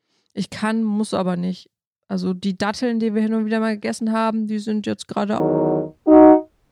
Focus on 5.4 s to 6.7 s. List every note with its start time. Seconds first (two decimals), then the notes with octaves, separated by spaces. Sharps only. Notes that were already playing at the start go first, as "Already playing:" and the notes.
Already playing: E2 D#3 F#3
6.07 D#4 F#4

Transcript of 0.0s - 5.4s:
ich kann, muss aber nicht. Also die Datteln, die wir hin und wieder mal gegessen haben, die sind jetzt gerade